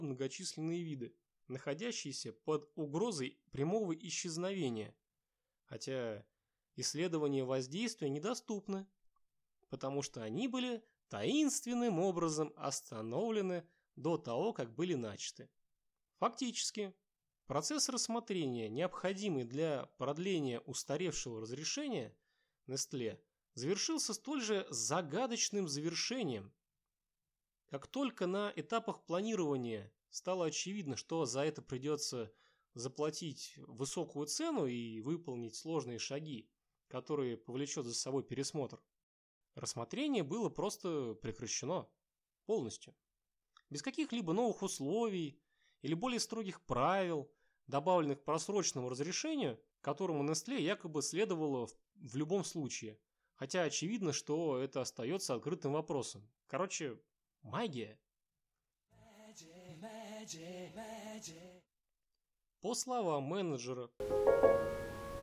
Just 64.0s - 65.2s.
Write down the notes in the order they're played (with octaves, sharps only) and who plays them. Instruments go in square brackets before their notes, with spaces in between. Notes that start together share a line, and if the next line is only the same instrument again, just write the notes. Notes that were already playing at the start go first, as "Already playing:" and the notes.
Already playing: [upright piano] G#4 C5
G#4 C5
A#4 C#5
A#4 C#5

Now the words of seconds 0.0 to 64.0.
многочисленные виды, находящиеся под угрозой прямого исчезновения. Хотя исследования воздействия недоступны, потому что они были таинственным образом остановлены до того, как были начаты. Фактически, процесс рассмотрения, необходимый для продления устаревшего разрешения, Нестле завершился столь же загадочным завершением. Как только на этапах планирования стало очевидно, что за это придется заплатить высокую цену и выполнить сложные шаги, которые повлечет за собой пересмотр, рассмотрение было просто прекращено полностью. Без каких-либо новых условий или более строгих правил, добавленных к просроченному разрешению, которому Nestle якобы следовало в любом случае. Хотя очевидно, что это остается открытым вопросом. Короче, магия. По словам менеджера